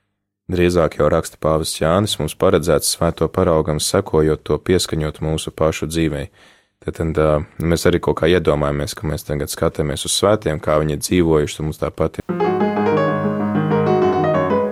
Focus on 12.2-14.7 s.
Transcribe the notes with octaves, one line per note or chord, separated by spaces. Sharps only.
F3
G#4
G#2 F#4
G#3 G#4
G#2 G#4
A#4
D#3 C#5
G#2
G#3
G#2
D#3
G#2 A#4
G#3 F#4
F#2 F#4
F#4
D#3
D#5
F#2 C#5
G#3 B4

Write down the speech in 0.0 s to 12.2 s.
Drīzāk jau raksta pāvis Jānis, mums paredzēts svēto paraugam sekojot to pieskaņot mūsu pašu dzīvei. Tad, tad mēs arī kaut kā iedomājamies, ka mēs tagad skatāmies uz svētiem, kā viņi dzīvojuši, tad mums tāpat